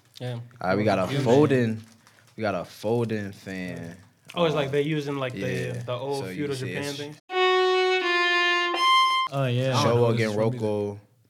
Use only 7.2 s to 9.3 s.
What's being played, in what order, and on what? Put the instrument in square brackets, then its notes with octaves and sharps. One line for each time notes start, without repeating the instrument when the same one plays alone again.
[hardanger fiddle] F#4
F4
C6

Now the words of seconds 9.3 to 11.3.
Oh yeah. I don't know Showa this is from Genroku